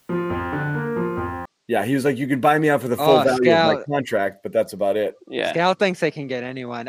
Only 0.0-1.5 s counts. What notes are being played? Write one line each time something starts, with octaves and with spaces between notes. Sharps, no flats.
F3
F2
D3
A#3
F3
F2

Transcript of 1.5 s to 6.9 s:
yeah, he was like you can buy me out for the full Oh, value of my contract, but that's about it. Yeah. Scal thinks they can get anyone.